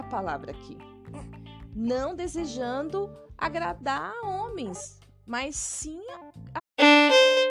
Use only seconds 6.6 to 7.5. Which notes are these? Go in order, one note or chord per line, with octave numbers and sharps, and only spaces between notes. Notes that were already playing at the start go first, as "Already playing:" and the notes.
D4
C5